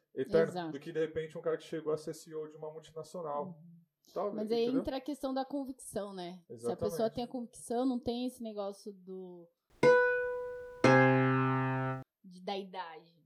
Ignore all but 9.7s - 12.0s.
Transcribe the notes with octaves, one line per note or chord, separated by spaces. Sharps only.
B4
C3 C5 G#5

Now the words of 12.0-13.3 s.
de, da idade.